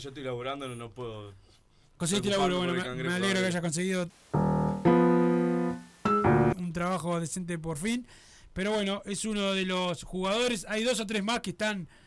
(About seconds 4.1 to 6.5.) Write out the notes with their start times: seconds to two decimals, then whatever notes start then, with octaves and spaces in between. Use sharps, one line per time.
4.34 D#1
4.85 F3 B3
6.05 G#3 E6
6.24 D2 A#2